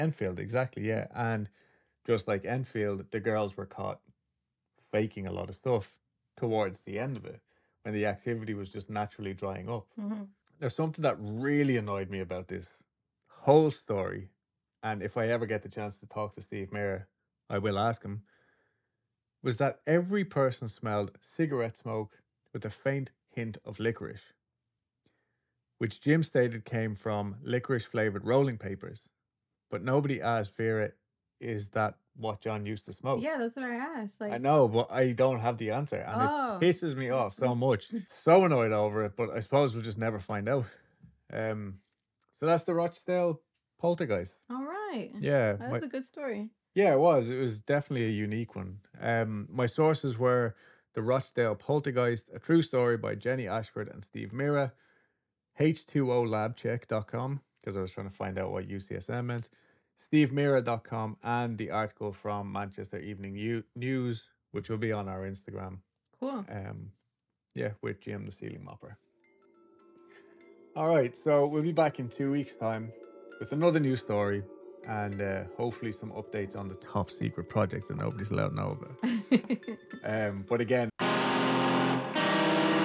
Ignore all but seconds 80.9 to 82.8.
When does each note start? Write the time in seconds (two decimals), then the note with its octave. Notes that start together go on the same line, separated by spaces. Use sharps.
81.01 C3 F3 G#3
82.16 E3 G3 C4 D#4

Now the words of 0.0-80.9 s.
Enfield, exactly, yeah. And just like Enfield, the girls were caught faking a lot of stuff towards the end of it when the activity was just naturally drying up. Mm-hmm. There's something that really annoyed me about this whole story. And if I ever get the chance to talk to Steve Mera, I will ask him. Was that every person smelled cigarette smoke with a faint hint of licorice, which Jim stated came from licorice flavored rolling papers. But nobody asked Vera, is that what John used to smoke? Yeah, that's what I asked. Like, I know, but I don't have the answer. And Oh. it pisses me off so much. so annoyed over it, but I suppose we'll just never find out. Um, so that's the Rochdale poltergeist. all right. Yeah, That's my- a good story. yeah, it was. It was definitely a unique one. Um, my sources were the Rochdale Poltergeist, a true story by Jenny Ashford and Steve Mera, H2OLabcheck.com, because I was trying to find out what UCSM meant, SteveMera.com, and the article from Manchester Evening U- News, which will be on our Instagram. Cool. Um, yeah, with Jim the ceiling mopper. All right, so we'll be back in two weeks' time with another new story and uh, hopefully some updates on the top secret project that nobody's allowed to know about. Um, but again,